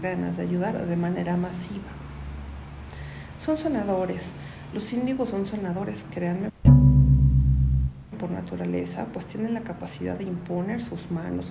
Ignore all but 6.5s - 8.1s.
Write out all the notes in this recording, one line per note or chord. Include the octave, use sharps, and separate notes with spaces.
C2 C#3 B3